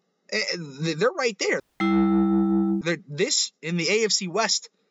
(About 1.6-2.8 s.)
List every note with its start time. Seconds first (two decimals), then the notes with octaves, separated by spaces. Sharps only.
1.80 G3 E4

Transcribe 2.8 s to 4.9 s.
They're this in the AFC West.